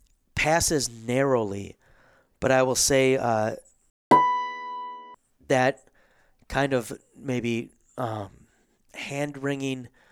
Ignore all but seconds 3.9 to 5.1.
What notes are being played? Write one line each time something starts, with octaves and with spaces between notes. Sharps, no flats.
B5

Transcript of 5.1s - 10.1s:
that kind of maybe um, hand wringing